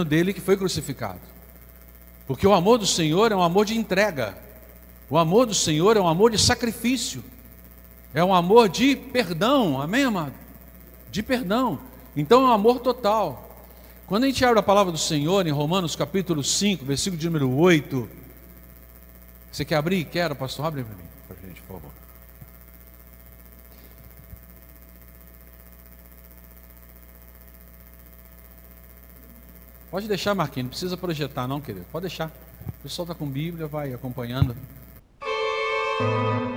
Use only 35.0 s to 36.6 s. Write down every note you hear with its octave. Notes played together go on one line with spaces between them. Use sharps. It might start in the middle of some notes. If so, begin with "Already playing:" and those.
A4 C5 C#5 D6
A2 B3 D#5